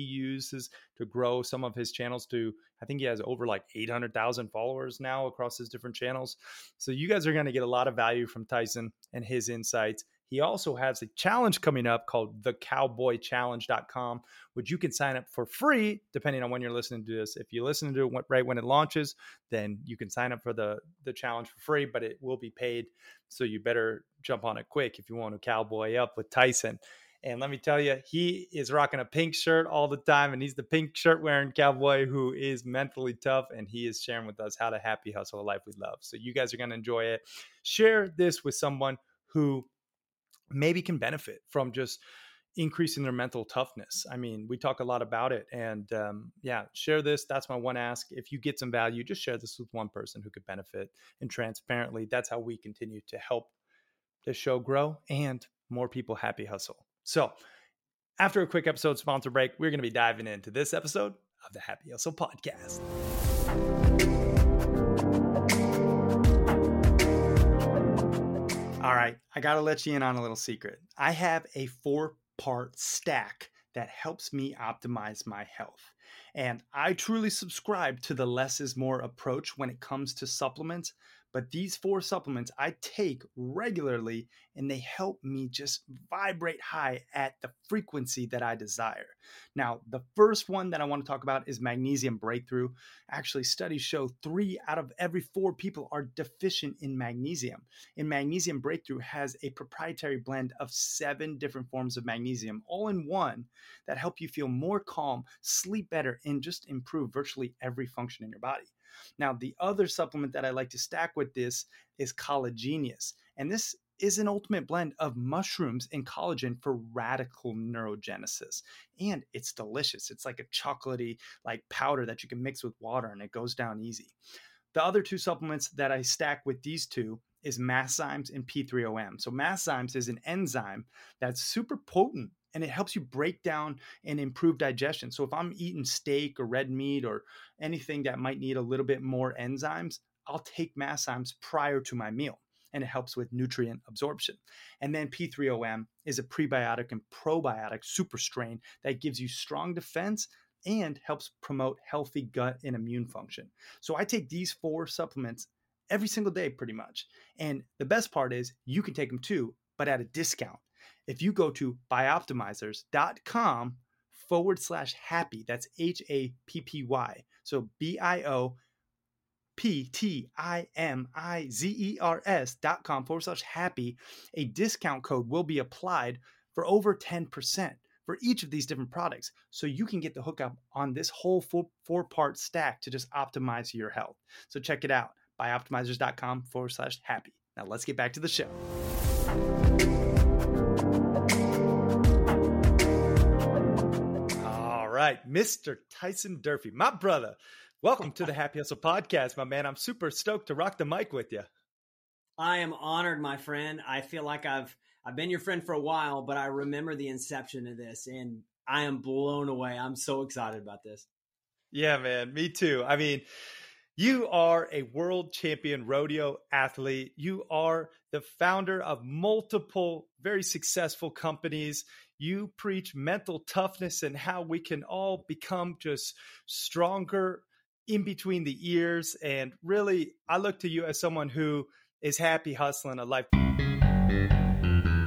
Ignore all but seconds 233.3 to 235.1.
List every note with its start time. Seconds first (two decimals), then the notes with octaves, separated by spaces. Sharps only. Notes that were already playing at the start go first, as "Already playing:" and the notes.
233.33 C2
233.59 C#3
233.81 F#1
234.09 G2
234.30 F#1
234.63 F2
234.85 E2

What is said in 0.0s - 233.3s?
uses to grow some of his channels to, I think he has over like 800,000 followers now across his different channels. So you guys are going to get a lot of value from Tyson and his insights. He also has a challenge coming up called thecowboychallenge.com, which you can sign up for free depending on when you're listening to this. If you listen to it right when it launches, then you can sign up for the the challenge for free, but it will be paid. So you better jump on it quick if you want to cowboy up with Tyson. And let me tell you, he is rocking a pink shirt all the time, and he's the pink shirt wearing cowboy who is mentally tough, and he is sharing with us how to happy hustle a life we love. So you guys are going to enjoy it. Share this with someone who maybe can benefit from just increasing their mental toughness. I mean, we talk a lot about it. And um, yeah, share this. That's my one ask. If you get some value, just share this with one person who could benefit. And transparently, that's how we continue to help the show grow and more people happy hustle. So, after a quick episode sponsor break, we're going to be diving into this episode of the Happy Hustle Podcast. Right, I got to let you in on a little secret. I have a four part stack that helps me optimize my health. And I truly subscribe to the less is more approach when it comes to supplements but these four supplements I take regularly and they help me just vibrate high at the frequency that I desire. Now, the first one that I want to talk about is magnesium breakthrough. Actually, studies show three out of every four people are deficient in magnesium. And magnesium breakthrough has a proprietary blend of seven different forms of magnesium, all in one, that help you feel more calm, sleep better, and just improve virtually every function in your body. Now, the other supplement that I like to stack with this is Collagenous. And this is an ultimate blend of mushrooms and collagen for radical neurogenesis. And it's delicious. It's like a chocolatey like powder that you can mix with water and it goes down easy. The other two supplements that I stack with these two is Masszymes and P3OM. So Masszymes is an enzyme that's super potent and it helps you break down and improve digestion. So if I'm eating steak or red meat or anything that might need a little bit more enzymes, I'll take Masszymes prior to my meal and it helps with nutrient absorption. And then P3OM is a prebiotic and probiotic super strain that gives you strong defense and helps promote healthy gut and immune function. So I take these four supplements every single day pretty much. And the best part is you can take them too, but at a discount. If you go to bioptimizers.com forward slash happy, that's H A P P Y. So B I O P T I M I Z E R S dot com forward slash happy, a discount code will be applied for over 10% for each of these different products. So you can get the hookup on this whole four, four part stack to just optimize your health. So check it out bioptimizers.com forward slash happy. Now let's get back to the show. Right, Mr. Tyson Durfey, my brother. Welcome to the Happy Hustle podcast, my man. I'm super stoked to rock the mic with you. I am honored, my friend. I feel like I've I've been your friend for a while, but I remember the inception of this and I am blown away. I'm so excited about this. Yeah, man, me too. I mean, you are a world champion rodeo athlete. You are the founder of multiple very successful companies. You preach mental toughness and how we can all become just stronger in between the ears. And really, I look to you as someone who is happy hustling a life